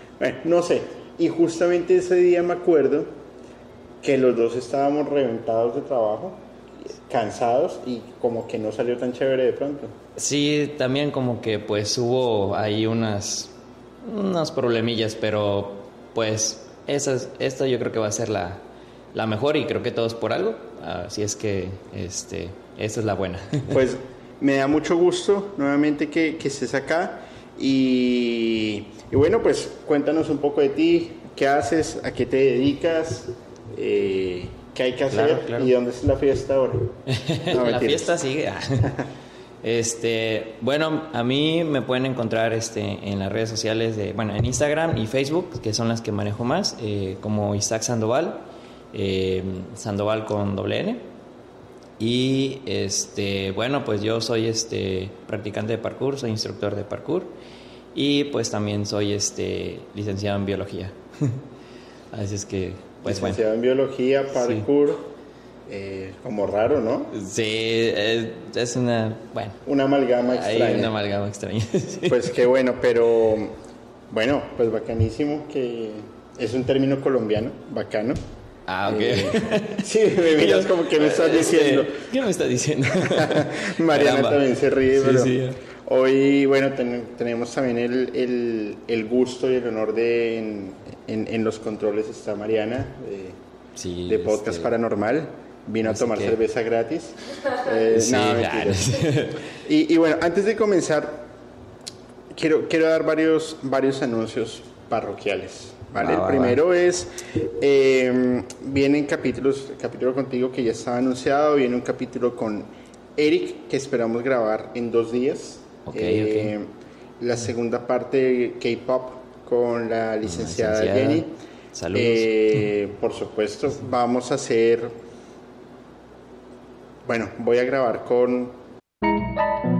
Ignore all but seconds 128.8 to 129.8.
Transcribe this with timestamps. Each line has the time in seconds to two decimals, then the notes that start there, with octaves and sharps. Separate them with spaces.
129.02 A#1 G#3 E4 A#5 C#7
129.20 B1
129.37 D5 D#5 A5 B5
129.64 A#2 F3 B3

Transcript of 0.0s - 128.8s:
bueno, no sé, y justamente ese día me acuerdo que los dos estábamos reventados de trabajo, cansados y como que no salió tan chévere de pronto. Sí, también como que pues hubo ahí unas, unas problemillas, pero pues esa, esta yo creo que va a ser la, la mejor y creo que todo es por algo, así es que este, esta es la buena. Pues me da mucho gusto nuevamente que, que estés acá y, y, bueno, pues cuéntanos un poco de ti, qué haces, a qué te dedicas. Eh, ¿Qué hay que hacer? ¿Y dónde es la fiesta ahora? la fiesta sigue. Ah. Este, bueno, a mí me pueden encontrar este, en las redes sociales de, bueno, en Instagram y Facebook, que son las que manejo más, eh, como Isaac Sandoval, eh, Sandoval con doble N. Y este, bueno, pues yo soy este practicante de parkour, soy instructor de parkour y pues también soy este licenciado en biología. Así es que pues licenciado en biología, parkour, eh, como raro, ¿no? Sí, es, una, bueno. Una amalgama extraña. una amalgama extraña. Pues qué bueno, pero bueno, pues bacanísimo que es un término colombiano, bacano. Ah, ok. Eh, sí, me miras como que me estás este, diciendo. ¿Qué me estás diciendo? Mariana también se ríe, pero hoy, bueno, tenemos también el, el, el, gusto y el honor de en, en, los controles está Mariana de, de Podcast este, Paranormal. Vino a tomar cerveza gratis. Eh, y, y, bueno, antes de comenzar, quiero, quiero dar varios, varios anuncios parroquiales. ¿Vale? el primero es, eh, vienen capítulos, capítulo contigo que ya estaba anunciado, viene un capítulo con Eric que esperamos grabar en dos días. Eh, la segunda parte K-Pop con la licenciada, Jenny. Saludos. Eh, por supuesto, vamos a hacer, bueno, voy a grabar con